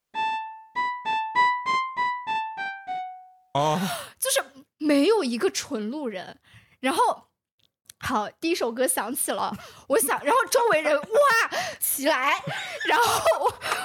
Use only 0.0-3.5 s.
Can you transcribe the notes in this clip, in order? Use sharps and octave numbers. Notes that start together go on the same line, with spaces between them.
A5
B5
A5
B5
C6
B5
A5
G5
F#5